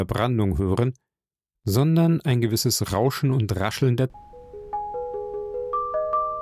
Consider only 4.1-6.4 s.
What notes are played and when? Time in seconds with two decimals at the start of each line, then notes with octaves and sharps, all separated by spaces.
4.14 G#5
4.33 B4
4.53 G#4
4.73 G#5
4.94 B4
5.14 G#4
5.34 G#4
5.54 B4
5.73 D6
5.94 D#5
6.13 D6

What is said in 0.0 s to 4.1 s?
Brandung hören, sondern ein gewisses Rauschen und Rascheln der